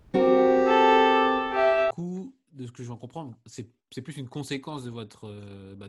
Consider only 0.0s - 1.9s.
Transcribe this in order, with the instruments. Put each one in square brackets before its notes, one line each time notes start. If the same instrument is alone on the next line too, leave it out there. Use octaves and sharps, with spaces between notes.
[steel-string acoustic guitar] C4 F#4 A#4 [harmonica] G4
[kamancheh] A4
G4 E5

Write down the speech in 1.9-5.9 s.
coup, de ce que je vais comprendre, c'est plus une conséquence de votre, euh, bah,